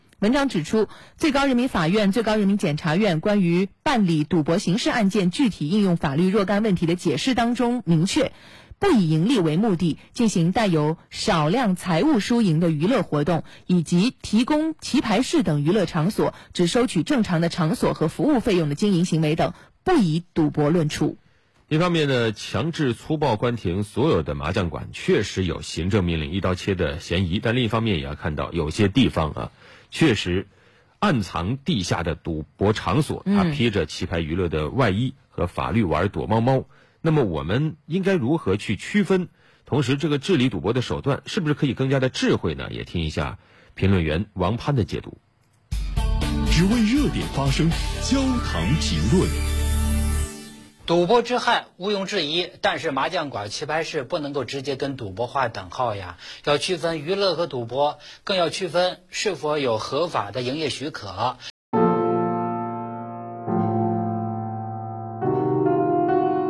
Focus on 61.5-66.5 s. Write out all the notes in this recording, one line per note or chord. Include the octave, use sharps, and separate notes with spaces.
A#2 F3 A4
A2 F3
C3 D#3 F#4
F4
F#4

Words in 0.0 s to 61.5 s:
文章指出，最高人民法院、最高人民检察院关于办理赌博刑事案件具体应用法律若干问题的解释当中明确。不以盈利为目的进行带有少量财务输赢的娱乐活动，以及提供棋牌室等娱乐场所只收取正常的场所和服务费用的经营行为等，不以赌博论处。一方面呢，强制粗暴关停所有的麻将馆确实有行政命令一刀切的嫌疑，但另一方面也要看到有些地方啊，确实暗藏地下的赌博场所，它披着棋牌娱乐的外衣和法律玩躲猫猫。那么我们应该如何去区分？同时，这个治理赌博的手段是不是可以更加的智慧呢？也听一下评论员王攀的解读。只为热点发声，焦糖评论。赌博之害毋庸置疑，但是麻将馆、棋牌室不能够直接跟赌博划等号呀，要区分娱乐和赌博，更要区分是否有合法的营业许可。